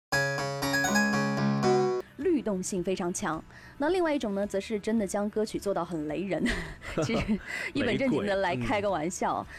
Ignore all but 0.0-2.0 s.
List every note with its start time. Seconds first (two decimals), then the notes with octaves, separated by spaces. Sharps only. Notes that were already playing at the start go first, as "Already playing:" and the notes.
0.13 C#3 G#5
0.38 C#3
0.62 C#3 A#5
0.73 G#5
0.84 C#2 F#5
0.95 G#5
1.13 C#3
1.37 C#2
1.63 B2